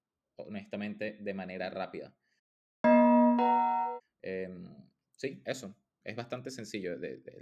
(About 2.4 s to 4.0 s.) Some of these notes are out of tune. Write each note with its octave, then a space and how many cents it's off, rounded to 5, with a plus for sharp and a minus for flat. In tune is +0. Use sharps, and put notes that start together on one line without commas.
B3 -45 D#5 +0 A#5 +45
B4 -15 F#5 +10 A#5 -10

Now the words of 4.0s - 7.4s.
Em, sí, eso. Es bastante sencillo de,